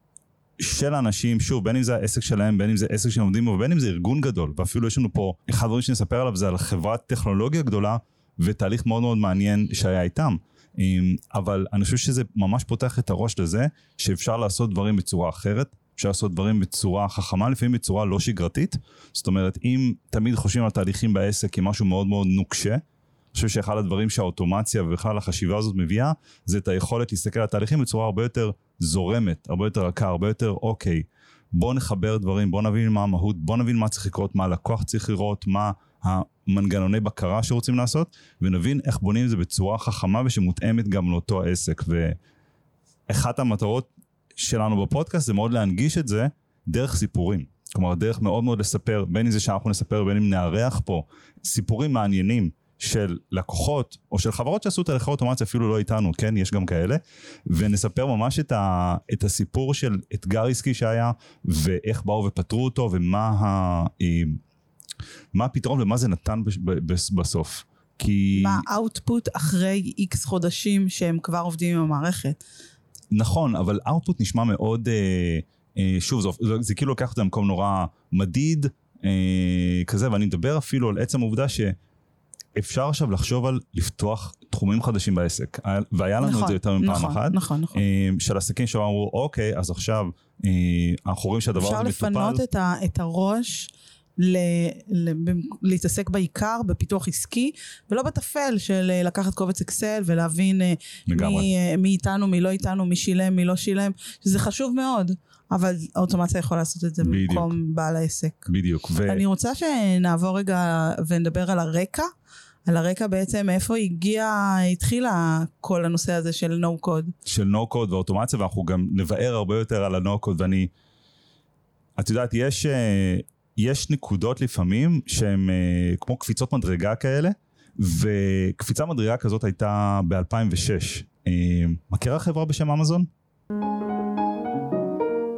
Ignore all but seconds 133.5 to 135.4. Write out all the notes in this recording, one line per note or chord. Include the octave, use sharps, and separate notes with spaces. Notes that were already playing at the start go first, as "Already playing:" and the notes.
Already playing: G#3
C#4 G#5
G#3
F#5
G#4
D#4 G#5
A#3
F#5
C#3
F#3 D#5
D#4
A#4
A#3